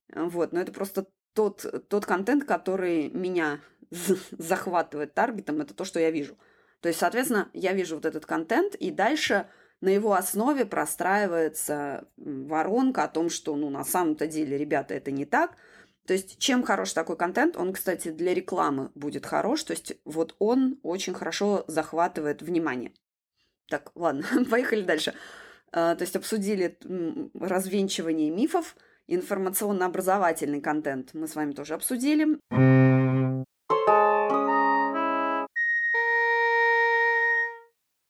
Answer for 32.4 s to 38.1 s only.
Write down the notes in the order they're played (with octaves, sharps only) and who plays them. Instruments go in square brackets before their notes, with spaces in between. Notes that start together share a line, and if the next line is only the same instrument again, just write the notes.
[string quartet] C3
[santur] A4 C5 C#5 [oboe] C6
[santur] G#3 [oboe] A5
[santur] C#4 D#6
[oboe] A#5
E4
[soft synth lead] A#6
[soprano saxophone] A#4